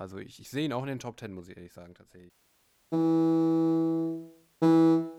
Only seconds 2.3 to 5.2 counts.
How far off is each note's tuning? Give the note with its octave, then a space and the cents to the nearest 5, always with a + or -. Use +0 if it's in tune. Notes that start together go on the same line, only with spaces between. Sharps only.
E3 -15
E3 -15